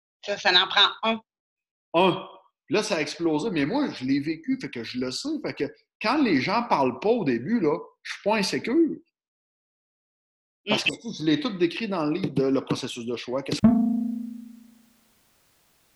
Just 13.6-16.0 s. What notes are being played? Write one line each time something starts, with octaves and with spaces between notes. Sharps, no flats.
A3 B3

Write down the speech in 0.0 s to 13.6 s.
Ça, ça en prend un. Un. Là, ça a explosé. Mais moi, je l'ai vécu, fait que je le sais. Fait que quand les gens parlent pas au début, là, je suis pas insécure. Parce que je l'ai tout décrit dans le livre de le processus de choix, qu'est-ce